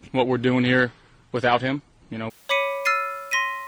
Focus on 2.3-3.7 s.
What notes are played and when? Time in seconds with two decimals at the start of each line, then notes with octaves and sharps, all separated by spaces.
2.49 C#5 B5 D6 B6 C#7 D#7
2.85 E6 F6 A6 C7 D#7
3.31 C6 A#6 B6 D#7